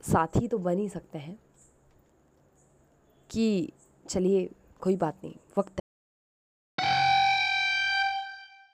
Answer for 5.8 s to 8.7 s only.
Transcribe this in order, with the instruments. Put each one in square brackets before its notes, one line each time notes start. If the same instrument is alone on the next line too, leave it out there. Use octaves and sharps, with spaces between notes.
[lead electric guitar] F#5 G5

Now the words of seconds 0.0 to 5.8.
साथी तो बन ही सकते हैं। कि चलिए कोई बात नहीं, वक्त